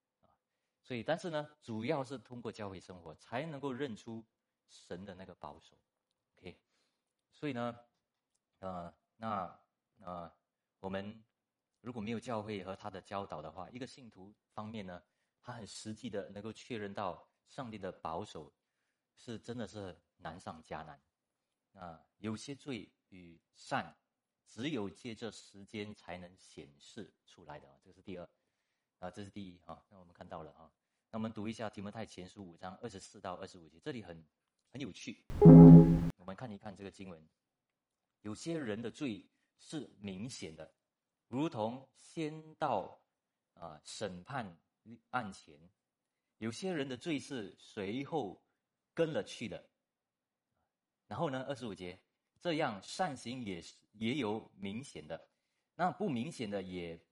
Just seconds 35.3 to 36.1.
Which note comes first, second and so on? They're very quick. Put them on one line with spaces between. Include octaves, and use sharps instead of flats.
G#4 E3 C4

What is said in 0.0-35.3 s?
啊，所以，但是呢，主要是通过教会生活才能够认出神的那个保守。OK，所以呢，呃，那呃，我们如果没有教会和他的教导的话，一个信徒方面呢，他很实际的能够确认到上帝的保守是真的是难上加难。那有些罪与善，只有借着时间才能显示出来的啊，这是第二。啊，这是第一啊。那我们看到了啊。那我们读一下《提摩太前书》五章二十四到二十五节，这里很很有趣。